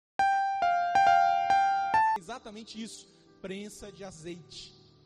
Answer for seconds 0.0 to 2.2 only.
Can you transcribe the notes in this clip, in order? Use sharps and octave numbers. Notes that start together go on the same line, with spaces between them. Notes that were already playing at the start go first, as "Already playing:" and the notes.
G5
F5
G5
F5
G5
A5